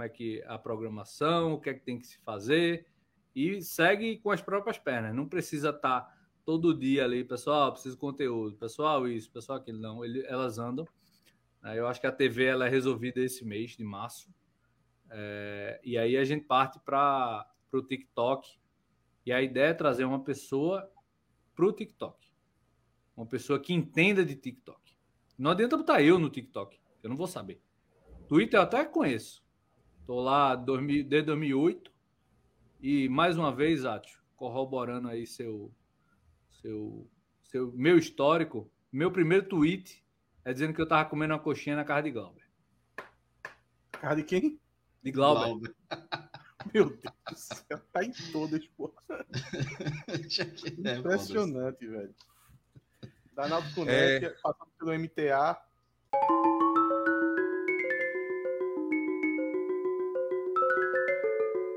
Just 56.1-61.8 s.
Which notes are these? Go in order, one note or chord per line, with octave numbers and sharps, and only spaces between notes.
C#5 G#5
A5
E4 C6
E4 A5
E4 C#6
E4 E6
C#5
E4 F#6
E4
F#4 G#6
F#4
F#4 C#7
C5 C7
A6
C5 C7
F#4
F#4
C5
F#4
D#4
D#4 C#7
F#4
D#4 C#7
C5
F#4
F#4
F#4
F#4
C5
F#4
F#4
E6
C5
F#6
F#4
G#6
C5 A6
C#5 C7
A4
A4
F#4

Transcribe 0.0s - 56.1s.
é que a programação, o que é que tem que se fazer e segue com as próprias pernas. Não precisa estar tá todo dia ali, pessoal, preciso de conteúdo, pessoal, isso, pessoal, aquilo. Não, ele, elas andam. Né? Eu acho que a TV ela é resolvida esse mês de março. É, e aí a gente parte para o TikTok. E a ideia é trazer uma pessoa para o TikTok. Uma pessoa que entenda de TikTok. Não adianta botar eu no TikTok, eu não vou saber. Twitter eu até conheço. Estou lá desde 2008. E mais uma vez, Átio, corroborando aí seu, seu, seu meu histórico, meu primeiro tweet é dizendo que eu tava comendo uma coxinha na casa de Glauber. Casa de quem? De Glauber. Glauber. Meu Deus do céu, tá em todas, pô. Impressionante, velho. Danaldo Cunete, é... passando pelo MTA,